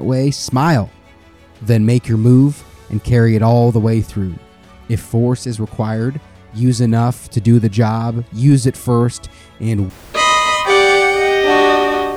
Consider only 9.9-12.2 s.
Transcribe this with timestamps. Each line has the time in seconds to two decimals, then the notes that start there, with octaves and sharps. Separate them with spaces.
10.15 D#5 B5 C6
10.66 G4 D5 F#5 G5
11.15 G4 D#5
11.45 D4 F#4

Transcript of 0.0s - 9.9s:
way, smile. Then make your move and carry it all the way through. If force is required, use enough to do the job, use it first and